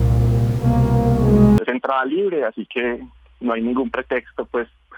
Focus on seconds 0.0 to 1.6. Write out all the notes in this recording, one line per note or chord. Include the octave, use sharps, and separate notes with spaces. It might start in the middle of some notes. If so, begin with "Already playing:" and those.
Already playing: C2 A#2
C2 B2 A#3
G#3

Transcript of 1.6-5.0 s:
Es entrada libre, así que no hay ningún pretexto pues